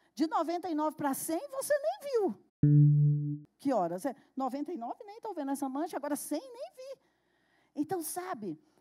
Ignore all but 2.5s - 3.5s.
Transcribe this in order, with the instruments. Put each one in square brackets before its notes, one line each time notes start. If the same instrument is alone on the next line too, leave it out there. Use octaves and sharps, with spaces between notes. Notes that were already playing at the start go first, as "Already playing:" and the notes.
[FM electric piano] D3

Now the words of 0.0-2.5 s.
De 99 para 100 você nem viu.